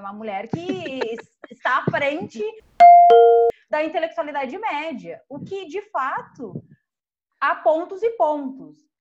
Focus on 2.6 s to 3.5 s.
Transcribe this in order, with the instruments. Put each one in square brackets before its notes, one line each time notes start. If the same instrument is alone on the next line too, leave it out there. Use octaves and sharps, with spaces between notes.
[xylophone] F5
A#4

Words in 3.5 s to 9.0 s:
da intelectualidade média, o que de fato há pontos e pontos.